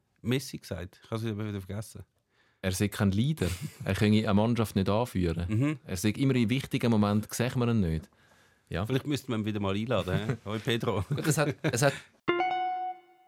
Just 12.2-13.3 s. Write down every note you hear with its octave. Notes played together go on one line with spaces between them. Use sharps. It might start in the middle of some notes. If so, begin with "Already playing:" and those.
F4
F#5
F#5